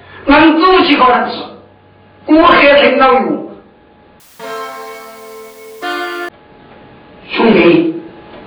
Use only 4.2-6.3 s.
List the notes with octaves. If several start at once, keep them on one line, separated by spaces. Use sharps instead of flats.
A3 C4
A3 D4 F4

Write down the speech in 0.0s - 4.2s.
能做几个人吃，我还听到有